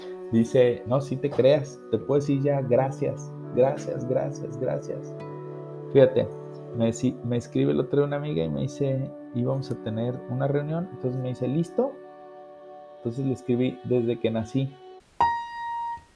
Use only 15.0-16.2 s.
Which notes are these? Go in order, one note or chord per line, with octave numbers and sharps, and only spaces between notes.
A#5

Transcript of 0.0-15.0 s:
dice, no, si te creas, te puedo decir ya gracias, gracias, gracias, gracias. Fíjate, me, me escribe el otro día una amiga y me dice, íbamos a tener una reunión, entonces me dice, ¿listo? Entonces le escribí, desde que nací,